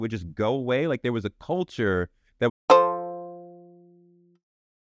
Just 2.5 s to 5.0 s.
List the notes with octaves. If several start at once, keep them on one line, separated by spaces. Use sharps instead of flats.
F3 A4 C5